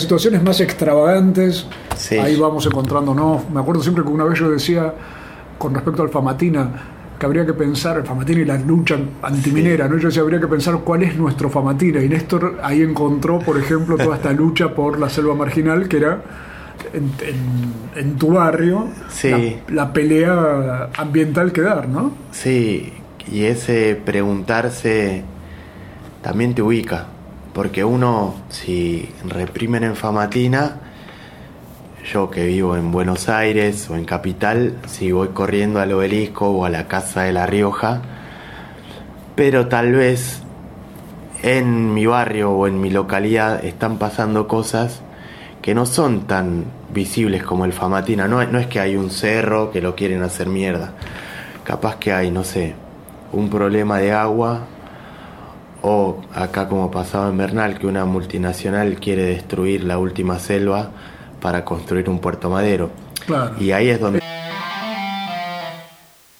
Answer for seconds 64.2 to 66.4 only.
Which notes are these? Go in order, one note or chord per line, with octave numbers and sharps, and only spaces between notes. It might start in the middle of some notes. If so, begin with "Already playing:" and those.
Already playing: E3
G3
F3
G3
A3
G3
F3
E3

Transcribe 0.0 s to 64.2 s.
situaciones más extravagantes, Sí. ahí vamos encontrándonos. Me acuerdo siempre que una vez yo decía, con respecto al Famatina, que habría que pensar, el Famatina y la lucha antiminera, ¿no? Yo decía, habría que pensar cuál es nuestro Famatina. Y Néstor ahí encontró, por ejemplo, toda esta lucha por la selva marginal, que era en, en- en tu barrio Sí. la, la pelea ambiental que dar, ¿no? Sí, y ese preguntarse también te ubica, porque uno, si reprimen en Famatina, yo que vivo en Buenos Aires o en Capital, si voy corriendo al obelisco o a la Casa de La Rioja, pero tal vez en mi barrio o en mi localidad están pasando cosas que no son tan visibles como el Famatina. No, es que hay un cerro que lo quieren hacer mierda. Capaz que hay, no sé, un problema de agua o acá como pasaba en Bernal, que una multinacional quiere destruir la última selva para construir un puerto madero. Claro. Y ahí es donde